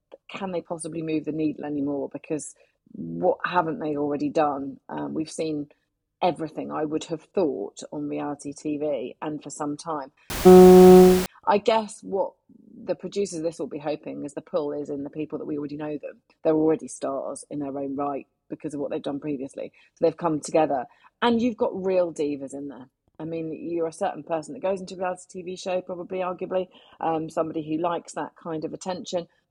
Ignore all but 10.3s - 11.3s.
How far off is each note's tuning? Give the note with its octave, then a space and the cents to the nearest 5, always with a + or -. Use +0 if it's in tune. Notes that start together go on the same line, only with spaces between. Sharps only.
F#3 -15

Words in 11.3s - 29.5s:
I guess what the producers of this will be hoping is the pull is in the people that we already know them. They're already stars in their own right because of what they've done previously. So they've come together, and you've got real divas in there. I mean, you're a certain person that goes into a reality TV show, probably, arguably, um, somebody who likes that kind of attention.